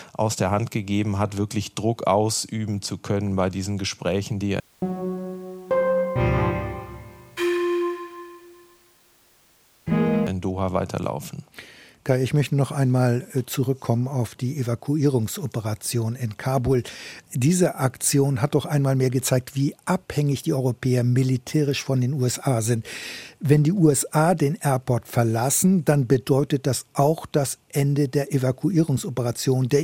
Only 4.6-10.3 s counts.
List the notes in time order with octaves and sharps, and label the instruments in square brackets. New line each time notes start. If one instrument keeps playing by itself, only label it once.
[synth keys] F#3
[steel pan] C5
[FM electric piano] C#2 B2 [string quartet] G#2 F3 G3
[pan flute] F4
[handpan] E3 A#3 [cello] G#3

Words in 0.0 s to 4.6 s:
aus der Hand gegeben hat, wirklich Druck ausüben zu können bei diesen Gesprächen, die ja